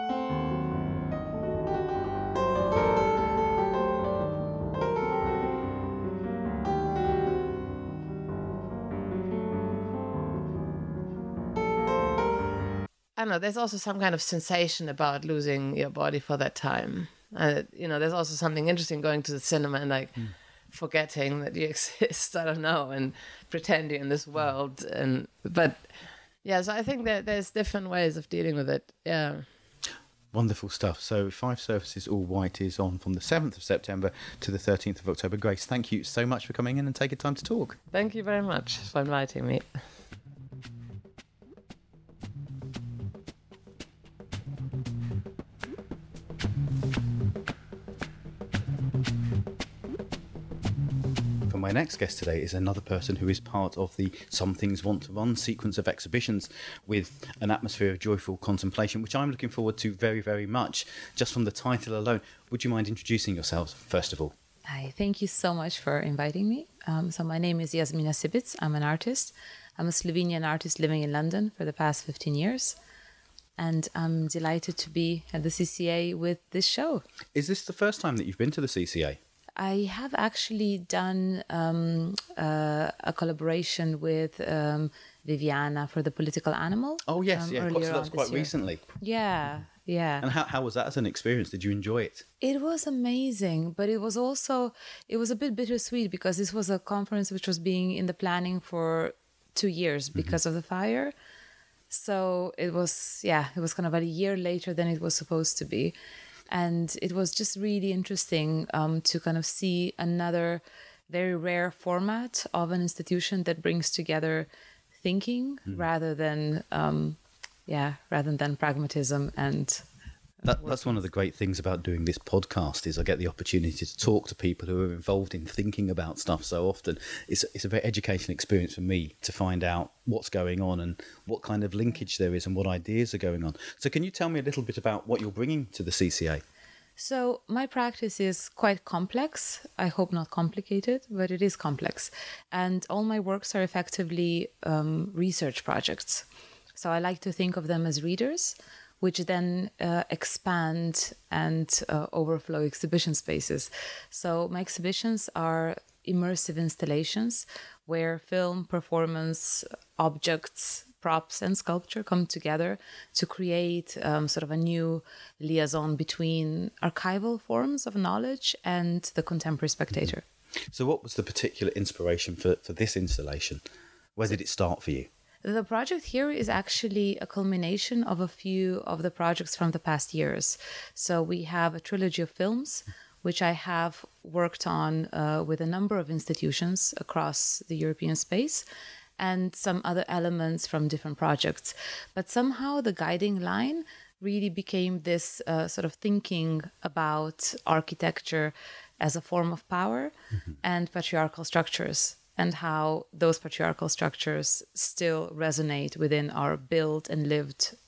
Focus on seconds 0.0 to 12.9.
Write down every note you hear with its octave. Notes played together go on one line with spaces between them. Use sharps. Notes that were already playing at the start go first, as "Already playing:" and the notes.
Already playing: A3 F#5
C4
D#2
F#3
G1
G1
D#3 D#5
A3
F#4
A1
G4
D3 F#4
G4
G1
G4
G1
F#3 C5
A1 D5
A4
A1 A#4
G3 A4
D2 A4
D2 A4
F#3 G4
A3 C5
G2
D5
D#3
A3
C2
C5
F#3 A#4
A4
C4
G4
C2 F#4
C4
G2
G2
F#3
A#3
D2
D#3 G4
G3
F#4
C2 G4
F#4
C4 F#4
G2
G2
D#3
G3
G1
F#3
A#3
G2
F#3
A3
G2
A3
C4
D#2
F#3
A1
A1
F#3
A#3
A#1
G3 A4
A#3
C5
D2
G3 A#4
G2
G2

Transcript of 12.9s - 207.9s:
I don't know. There's also some kind of sensation about losing your body for that time. Uh, you know, there's also something interesting going to the cinema and like forgetting that you exist. I don't know, and pretending in this world. And but yeah, so I think that there's different ways of dealing with it. Yeah. Wonderful stuff. So, Five Surfaces All White is on from the 7th of September to the 13th of October. Grace, thank you so much for coming in and taking time to talk. Thank you very much for inviting me. My next guest today is another person who is part of the Some Things Want to Run sequence of exhibitions with an atmosphere of joyful contemplation, which I'm looking forward to very, very much. Just from the title alone, would you mind introducing yourselves, first of all? Hi, thank you so much for inviting me. Um, so, my name is Jasmina Cibic. I'm an artist. I'm a Slovenian artist living in London for the past 15 years. And I'm delighted to be at the CCA with this show. Is this the first time that you've been to the CCA? I have actually done um, uh, a collaboration with um, Viviana for the political animal. Oh, yes, um, yeah. So that's quite year. recently. Yeah, yeah. And how, how was that as an experience? Did you enjoy it? It was amazing, but it was also it was a bit bittersweet because this was a conference which was being in the planning for two years because of the fire. So it was yeah, it was kind of a year later than it was supposed to be, and it was just really interesting um, to kind of see another very rare format of an institution that brings together thinking rather than um, yeah rather than pragmatism and That, that's one of the great things about doing this podcast is I get the opportunity to talk to people who are involved in thinking about stuff so often. It's, it's a very educational experience for me to find out what's going on and what kind of linkage there is and what ideas are going on. So can you tell me a little bit about what you're bringing to the CCA? So, my practice is quite complex. I hope not complicated, but it is complex. And all my works are effectively um, research projects. So, I like to think of them as readers, which then uh, expand and uh, overflow exhibition spaces. So, my exhibitions are immersive installations where film, performance, objects, props and sculpture come together to create um, sort of a new liaison between archival forms of knowledge and the contemporary spectator. So what was the particular inspiration for, for this installation? Where did it start for you? The project here is actually a culmination of a few of the projects from the past years. So we have a trilogy of films, which I have worked on uh, with a number of institutions across the European space, and some other elements from different projects. But somehow the guiding line really became this uh, sort of thinking about architecture as a form of power and patriarchal structures and how those patriarchal structures still resonate within our built and lived